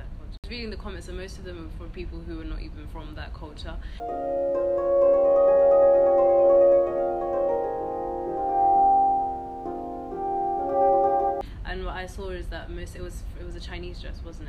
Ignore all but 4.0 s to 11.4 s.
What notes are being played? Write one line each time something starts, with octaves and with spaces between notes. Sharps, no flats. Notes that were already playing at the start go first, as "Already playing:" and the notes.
Already playing: A#3 D#4 F5
G#3 C#4 F4 D#5
A#3 C#4 F4 C5
C#5
G3 A#3 C#4 C5
C#5
D#5
D#5
G3 C#4 F4 G#5
F5
D#5
C#5
G3 C4 F4 D#5
C#5
C5
C#5
A#3 C#4 F4 D#5
C#5
D#5
C#5
F3 G#3 C4 F4 D#5
F5
D#5
C#5
G#3 C4 D#4 C5
A#4
G#4
F3 G#3 D#4
F3 C4 D#4 G4
F4
G4
G4
G3 C4 F4
A#3 D#4
G#3 C4 D#4 F4
F3 C4 F4 G4
G#3 C#4 F4
G4
G4
F4
G#3 D#4 G4
G4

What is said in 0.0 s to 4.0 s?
that culture. Reading the comments, and most of them are from people who are not even from that culture.